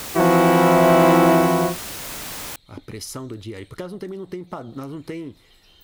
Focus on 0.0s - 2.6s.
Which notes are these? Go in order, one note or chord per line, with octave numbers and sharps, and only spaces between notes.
E3 F3 C4 E4 F#4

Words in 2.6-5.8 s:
A pressão do dia a dia. Porque elas não, também não têm. Nós não tem.